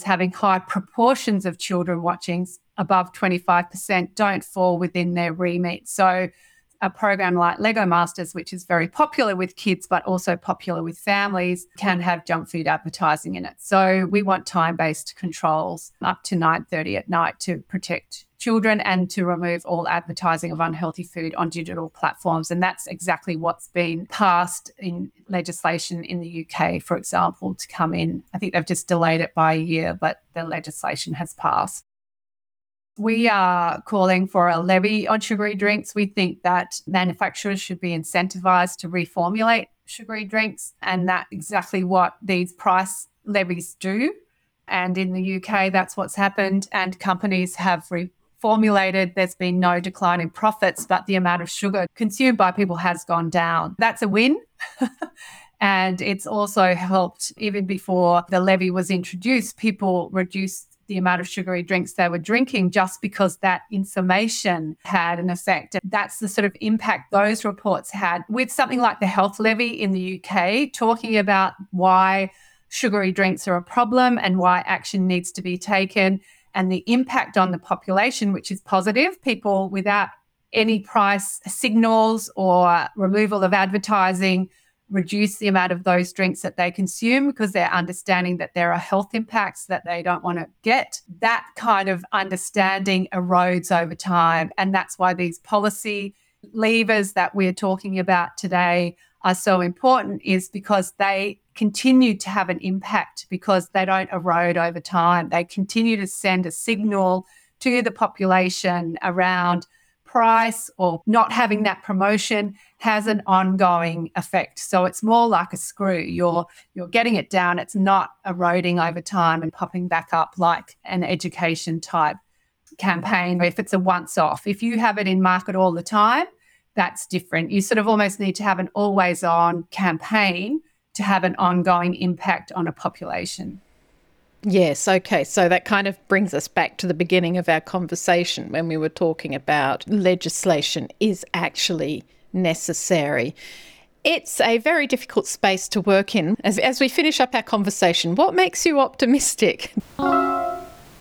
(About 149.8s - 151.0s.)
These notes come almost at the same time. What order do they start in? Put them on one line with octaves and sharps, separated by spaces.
C#4 F#4 F5 F4 E5